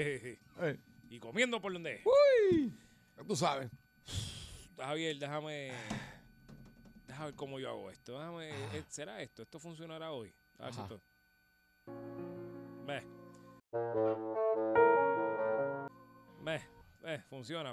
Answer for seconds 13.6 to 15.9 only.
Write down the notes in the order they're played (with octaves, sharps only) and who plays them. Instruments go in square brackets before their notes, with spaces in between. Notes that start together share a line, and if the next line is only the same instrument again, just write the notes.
[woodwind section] A#2
A2
A2
A3
A2
[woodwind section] A2 [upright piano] A#4
[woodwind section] C#4
A2
A2
C#3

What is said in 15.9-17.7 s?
Ve. Ve, funciona,